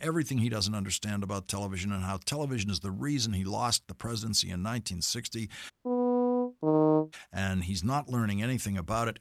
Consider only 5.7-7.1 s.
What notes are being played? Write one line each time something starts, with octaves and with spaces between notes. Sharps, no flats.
B3
D#3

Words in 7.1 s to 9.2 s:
and he's not learning anything about it.